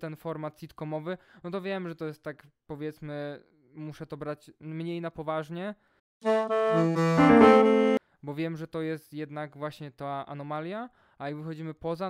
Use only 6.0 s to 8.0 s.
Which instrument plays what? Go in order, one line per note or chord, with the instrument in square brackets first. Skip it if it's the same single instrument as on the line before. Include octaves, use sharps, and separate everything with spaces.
[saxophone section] A3
A3
E3
E3
[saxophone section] C4 [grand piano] D4
[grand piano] A#3
[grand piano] A3 [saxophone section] C4
[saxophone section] C4